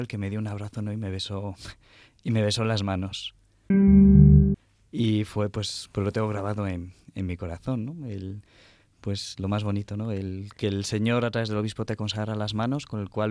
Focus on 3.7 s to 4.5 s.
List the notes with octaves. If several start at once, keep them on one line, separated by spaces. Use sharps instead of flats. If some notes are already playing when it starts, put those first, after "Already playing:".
Already playing: G3
D2
D3